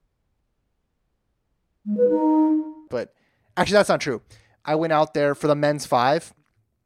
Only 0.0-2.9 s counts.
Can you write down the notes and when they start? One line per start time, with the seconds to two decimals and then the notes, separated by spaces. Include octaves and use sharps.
1.86 G#3
1.97 B4
2.09 D#4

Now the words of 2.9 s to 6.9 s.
But actually, that's not true. I went out there for the men's five.